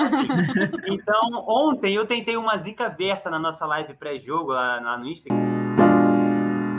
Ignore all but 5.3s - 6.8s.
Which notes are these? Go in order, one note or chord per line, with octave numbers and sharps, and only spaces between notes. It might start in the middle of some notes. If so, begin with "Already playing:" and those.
Already playing: B2 G#3 D4 F4
B2 G#3 D4 F4